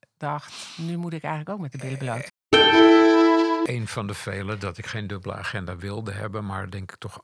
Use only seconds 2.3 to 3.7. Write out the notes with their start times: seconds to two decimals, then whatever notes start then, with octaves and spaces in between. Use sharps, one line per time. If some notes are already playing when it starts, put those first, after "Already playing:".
2.53 A4 G5
2.72 E4